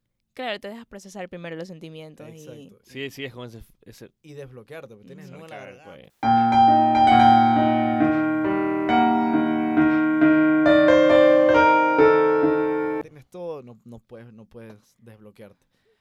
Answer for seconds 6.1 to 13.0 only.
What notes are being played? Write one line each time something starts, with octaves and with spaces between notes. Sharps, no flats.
A#2 G5
G5
D#4
G5
A#2 F#5
G5
D#4
D#3
G3
A#3 F#5
D#3
D#3
D#3
D#3 D5
C5
C4 D5
C5
D#4 A#4
D#3 A4
D#3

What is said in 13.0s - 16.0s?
tienes todo, no, no puedes no puedes desbloquearte.